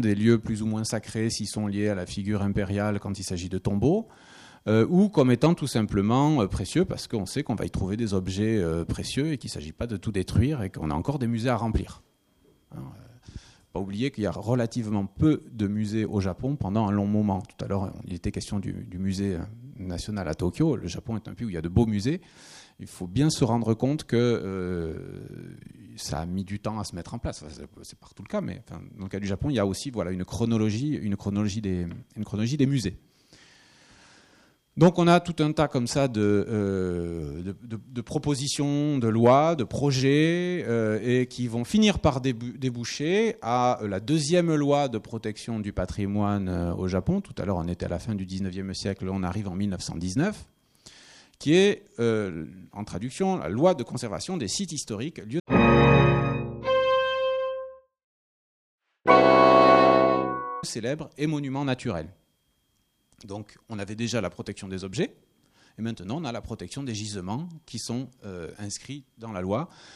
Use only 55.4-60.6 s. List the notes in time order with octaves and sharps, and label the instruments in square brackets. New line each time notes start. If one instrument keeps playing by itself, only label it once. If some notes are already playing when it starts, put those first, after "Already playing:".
[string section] C#2 A#2 C#3 F3 D#6
C5
[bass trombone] C2 [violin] C#4 F#4 [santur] B4 F#5 C#6 [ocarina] E5